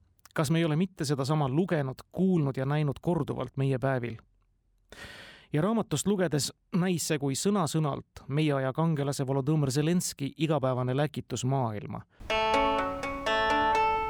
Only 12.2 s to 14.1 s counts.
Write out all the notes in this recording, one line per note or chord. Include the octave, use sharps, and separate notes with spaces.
A3
C#4
F#3
C#4
A3
D4
A4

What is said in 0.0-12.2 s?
Kas me ei ole mitte sedasama lugenud, kuulnud ja näinud korduvalt meie päevil? ja raamatust lugedes näis see kui sõna-sõnalt meie aja kangelase Volodõmõr Zelenski igapäevane läkitus maailma